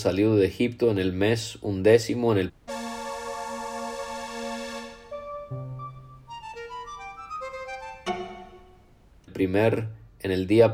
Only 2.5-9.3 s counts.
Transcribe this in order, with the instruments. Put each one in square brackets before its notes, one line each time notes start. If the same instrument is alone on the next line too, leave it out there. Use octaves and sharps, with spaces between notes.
[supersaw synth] A#3 C#5 A5
[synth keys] D5 D6
C3
D6
[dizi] A#5
A5
A#4
B5
D6
G5
E6
D#6
C5
C5
G5
A5
[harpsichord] F#4 A4 F5 F#5